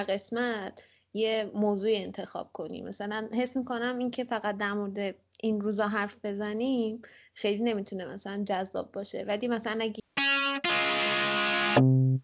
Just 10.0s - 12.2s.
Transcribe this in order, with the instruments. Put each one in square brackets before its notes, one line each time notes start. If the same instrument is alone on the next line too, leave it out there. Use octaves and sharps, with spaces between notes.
[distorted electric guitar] C#4
G#3 F4
[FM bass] C3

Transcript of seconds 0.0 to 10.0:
قسمت یه موضوع انتخاب کنیم. مثلا حس می‌کنم این که فقط در مورد این روزا حرف بزنیم خیلی نمی‌تونه مثلا جذاب باشه. ولی مثلا اگه